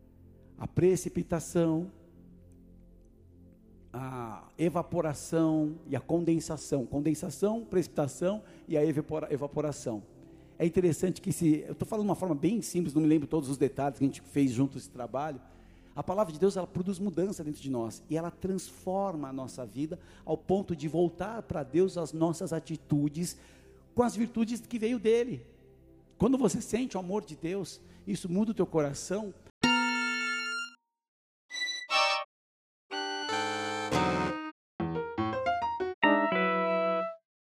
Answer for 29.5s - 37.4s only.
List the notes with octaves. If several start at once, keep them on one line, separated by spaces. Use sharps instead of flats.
B3 A4 A#5 F6
B6
D5 D#5 G5 A#5 C#6 E6
D4 G4 F#6
G#2 A4 G5
E2 D3 F#3 C4 D#4 C5
E2
A#4
A2
C5
F5
A#5
F#4
G#3 D4 D#4 E5 A#5
F#3 E4 B4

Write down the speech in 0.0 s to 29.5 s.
a precipitação, a evaporação e a condensação. Condensação, precipitação e a evaporação. É interessante que se, eu estou falando de uma forma bem simples, não me lembro todos os detalhes que a gente fez junto esse trabalho. A palavra de Deus ela produz mudança dentro de nós e ela transforma a nossa vida ao ponto de voltar para Deus as nossas atitudes com as virtudes que veio dele. Quando você sente o amor de Deus, isso muda o teu coração,